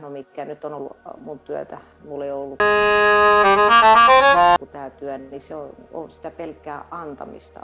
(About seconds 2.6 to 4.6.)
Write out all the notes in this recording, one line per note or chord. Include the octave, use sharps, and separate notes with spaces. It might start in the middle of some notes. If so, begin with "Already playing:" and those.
Already playing: G#3
G3
G#3
A#3
A3
A#3
C4
C#4
F3 F4